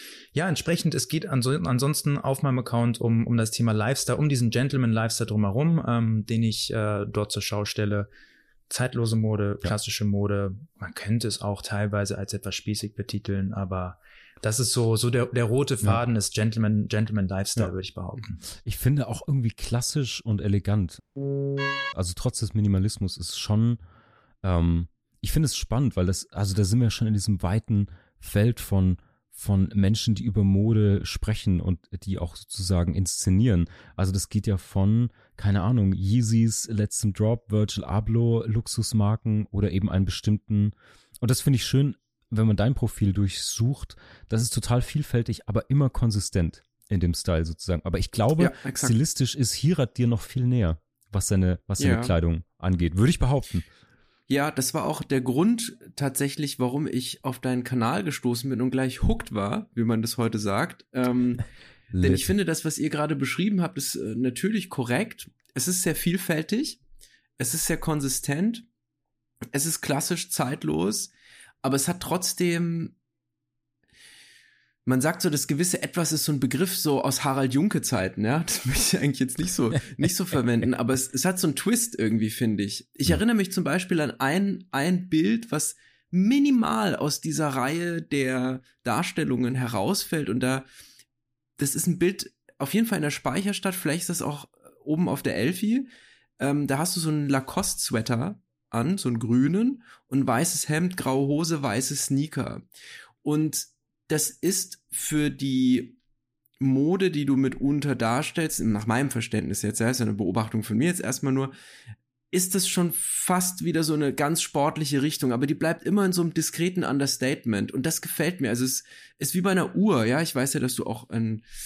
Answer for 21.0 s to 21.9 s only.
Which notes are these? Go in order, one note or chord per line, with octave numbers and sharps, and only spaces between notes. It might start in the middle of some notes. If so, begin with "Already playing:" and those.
C#3
C#5 B5